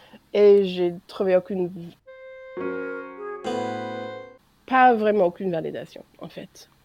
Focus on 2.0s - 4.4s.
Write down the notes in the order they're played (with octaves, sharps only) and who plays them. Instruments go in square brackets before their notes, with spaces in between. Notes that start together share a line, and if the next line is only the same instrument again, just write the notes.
[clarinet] C5
[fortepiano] F#3 C#4 [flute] A#4
[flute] G#4
[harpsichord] A2 B3 [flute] B4 [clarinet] C5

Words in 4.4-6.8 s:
pas vraiment aucune validation, en fait.